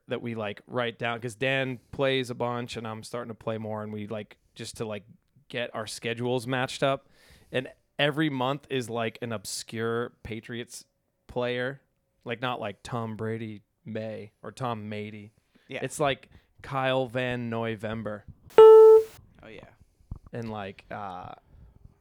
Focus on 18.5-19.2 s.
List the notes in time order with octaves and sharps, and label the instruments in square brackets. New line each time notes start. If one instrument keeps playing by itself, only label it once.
[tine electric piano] A4